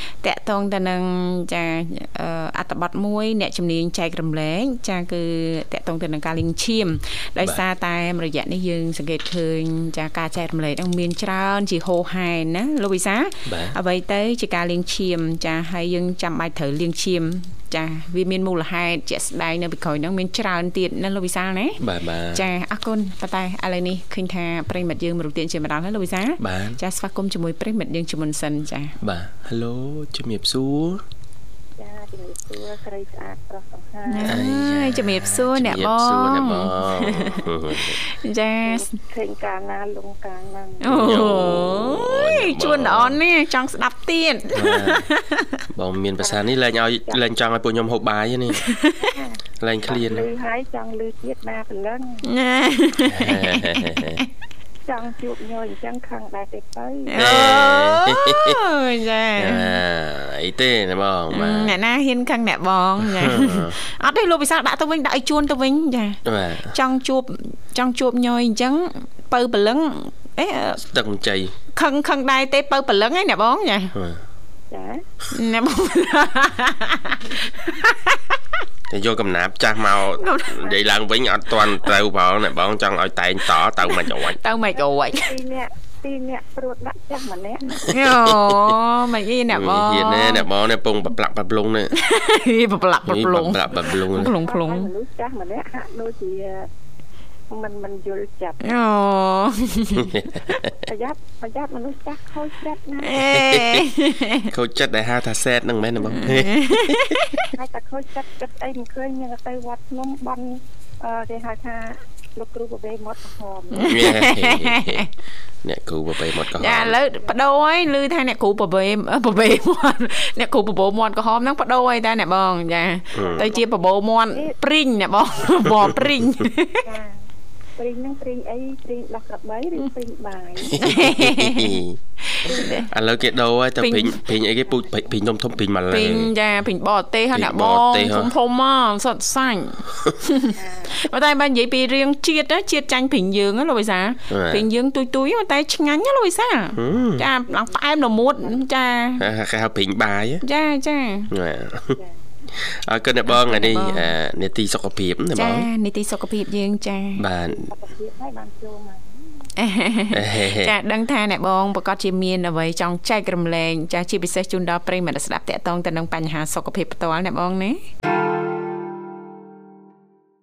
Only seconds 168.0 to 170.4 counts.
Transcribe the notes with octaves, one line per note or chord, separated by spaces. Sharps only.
D#3 G3 F4 A4